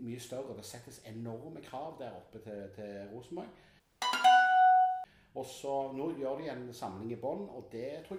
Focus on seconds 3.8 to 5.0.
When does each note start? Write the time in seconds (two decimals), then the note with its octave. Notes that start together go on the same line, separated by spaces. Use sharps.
4.02 B5
4.13 F6
4.24 F#5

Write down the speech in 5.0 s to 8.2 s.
Og så Nå gjør de en samling i bånn, og det tror